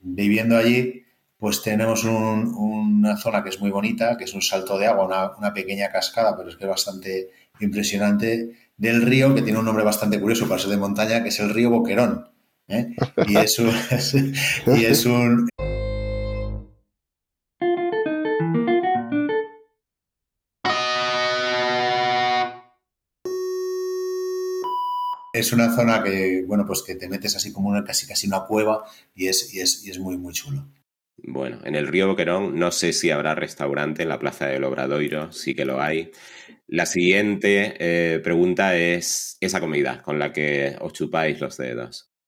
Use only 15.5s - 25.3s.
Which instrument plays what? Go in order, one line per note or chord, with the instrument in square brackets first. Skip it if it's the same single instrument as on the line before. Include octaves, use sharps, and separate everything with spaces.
[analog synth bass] G#1 [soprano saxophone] C5
[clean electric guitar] F4
F4
A4
D#4
A4
E3
A#3
F4
F#4
A#2
D4
A4
[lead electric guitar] F#4 D#5
[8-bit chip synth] F#4
B5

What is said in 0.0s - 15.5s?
viviendo allí, pues tenemos un- una zona que es muy bonita, que es un salto de agua, una, una pequeña cascada, pero es que es bastante impresionante, del río, que tiene un nombre bastante curioso para ser de montaña, que es el río Boquerón. ¿eh? Y, es, un- y es, un-